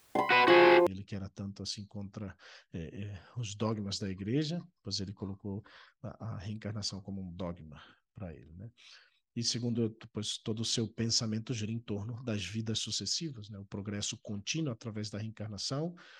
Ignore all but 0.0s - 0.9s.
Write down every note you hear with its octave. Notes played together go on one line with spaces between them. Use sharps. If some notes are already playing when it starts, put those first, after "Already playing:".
B5 C6
F#4 B4
F3 F#4 G#4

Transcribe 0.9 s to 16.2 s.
ele que era tanto assim contra é, é, os dogmas da igreja, pois ele colocou a, a reencarnação como um dogma para ele. Né? E segundo pois, todo o seu pensamento gira em torno das vidas sucessivas, né? o progresso contínuo através da reencarnação,